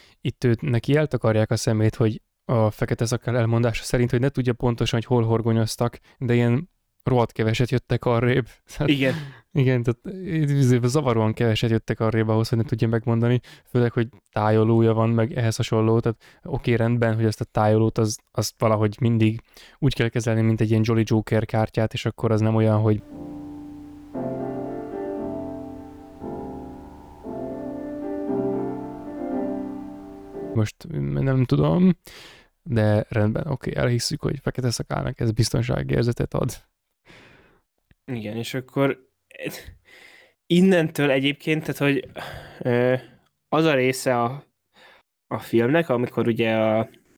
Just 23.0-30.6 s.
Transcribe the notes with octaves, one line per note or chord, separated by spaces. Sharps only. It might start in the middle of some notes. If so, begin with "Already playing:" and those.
Already playing: D4
F2 D3 F3
C2 C3 F3 A3 C4 F4
F4
D4 G4
F4 A4
D4 G4
F2 C3 A3
D2 C3 G3 F4 A4
C2 C3 A3 F4 A4
C4 F4
D4
C4
D4
D4 G4
C2 C3 G3 D4 G4
F4 A4
D4
C4 F4
C2 C3 G3 D4 G4
D3 F3 A3 D4 G4